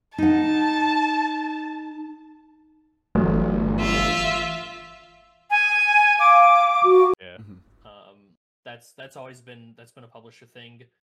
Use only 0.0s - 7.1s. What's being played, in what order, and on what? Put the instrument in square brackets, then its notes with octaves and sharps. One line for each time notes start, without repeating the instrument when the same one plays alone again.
[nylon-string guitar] D#4 F#5 [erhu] A5
[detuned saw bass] G1 [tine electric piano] E3 [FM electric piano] F#3 A3
[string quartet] F4 E5
[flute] G#5
[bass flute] F5 [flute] D6
[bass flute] F#4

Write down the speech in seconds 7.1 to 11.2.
Yeah. Um, that's that's always been that's been a publisher thing.